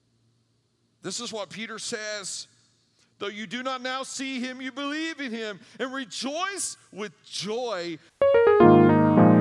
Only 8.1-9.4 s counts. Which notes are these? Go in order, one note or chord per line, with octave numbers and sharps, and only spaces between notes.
C#5
A#4
G#4
G#2 D#3 A#3 F4
D#4
A#2 F3 G#3